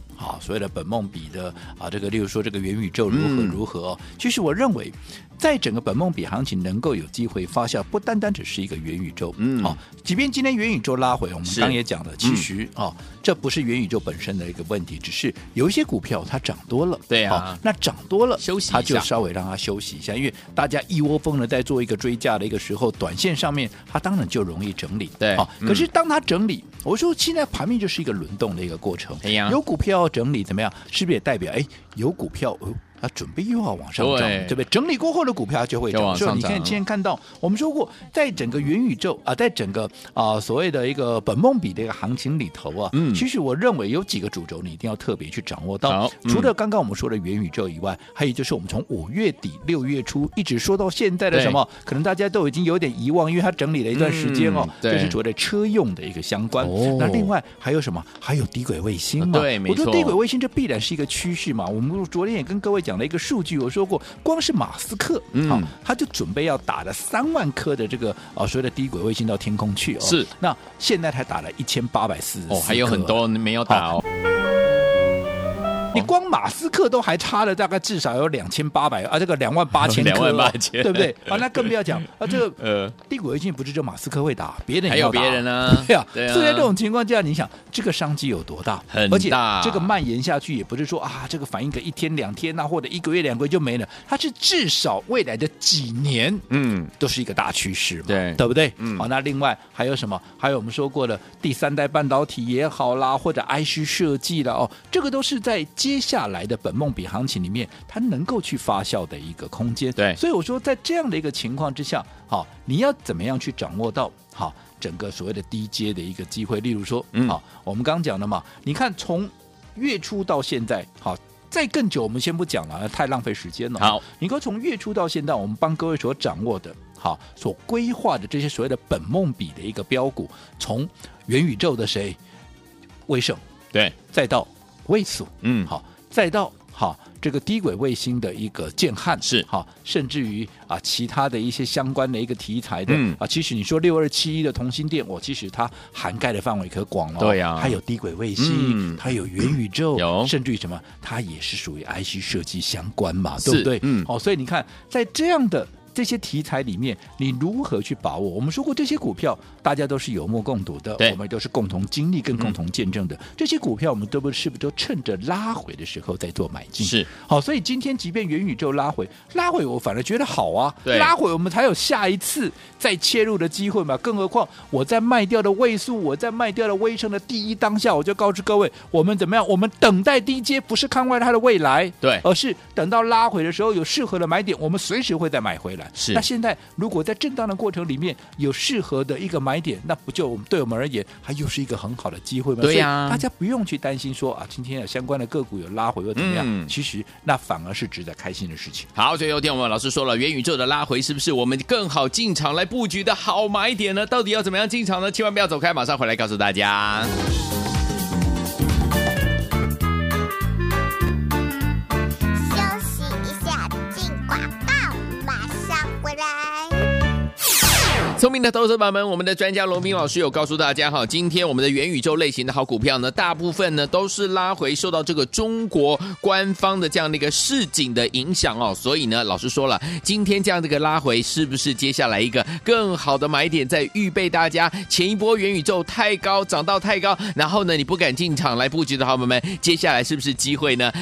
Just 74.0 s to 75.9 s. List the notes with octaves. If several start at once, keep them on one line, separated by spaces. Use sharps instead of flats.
F#2 A4
A#4
G3
C#5
D3
F#2
F#2 D5
D#5
G3
E5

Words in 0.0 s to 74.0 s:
好，所谓的本梦比的啊，这个例如说这个元宇宙如何如何，哦，其实我认为，在整个本梦比行情能够有机会发酵，不单单只是一个元宇宙，嗯，好，即便今天元宇宙拉回，我们刚也讲了，其实啊，这不是元宇宙本身的一个问题，只是有一些股票它涨多了，对啊，那涨多了休息，它就稍微让它休息一下，因为大家一窝蜂的在做一个追价的一个时候，短线上面它当然就容易整理，对，好，可是当它整理，我说现在盘面就是一个轮动的一个过程，哎呀，有股票整理怎么样？是不是也代表哎，有股票？它准备又要往上涨，对，不对？整理过后的股票就会涨。所以你看，今天看到我们说过，在整个元宇宙啊，在整个啊、呃、所谓的一个本梦比的一个行情里头啊，嗯，其实我认为有几个主轴你一定要特别去掌握到。嗯、除了刚刚我们说的元宇宙以外，还有就是我们从五月底六月初一直说到现在的什么，可能大家都已经有点遗忘，因为它整理了一段时间哦。这、嗯、是所谓的车用的一个相关。哦、那另外还有什么？还有低轨卫星嘛？对，没错。我说低轨卫星这必然是一个趋势嘛。我们昨天也跟各位讲了一个数据。我说过，光是马斯克，嗯，好，他就准备要打了三万颗的这个啊，所谓的低轨卫星到天空去哦。是，那现在才打了一千八百四十哦，还有很多没有打哦。